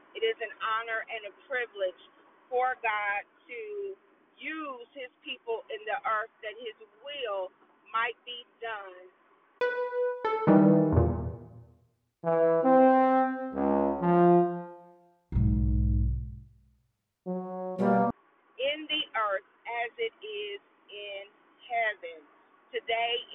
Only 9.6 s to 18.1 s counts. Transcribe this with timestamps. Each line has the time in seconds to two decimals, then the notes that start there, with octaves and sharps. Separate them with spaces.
9.61 B4
10.25 A4
10.47 D#3 E3 G3
10.92 E2 A#2
12.24 E3
12.64 C4
13.54 C#2
14.01 F3
15.32 B1 G#2
17.27 F#3
17.79 B2 G3 A#3